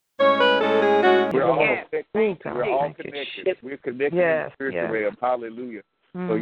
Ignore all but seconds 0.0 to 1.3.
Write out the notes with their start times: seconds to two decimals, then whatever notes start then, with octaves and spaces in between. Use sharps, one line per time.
0.20 A2 G#3 C#4 C#5
0.41 B4
0.61 A2 G#3 C#4 A4
0.82 G#4
1.03 A2 G#3 C#4 F#4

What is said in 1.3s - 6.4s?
We're all connected. Thank We're all connected. Jesus. We're connected Yes, in the spiritual yes. realm. Hallelujah. So Mm.